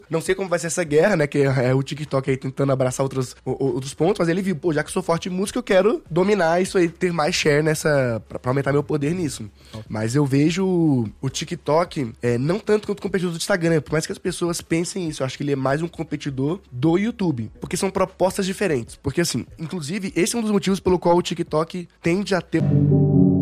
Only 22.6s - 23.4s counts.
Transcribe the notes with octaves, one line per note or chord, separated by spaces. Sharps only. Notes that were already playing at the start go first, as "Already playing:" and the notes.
Already playing: G1
D3
G3
F#2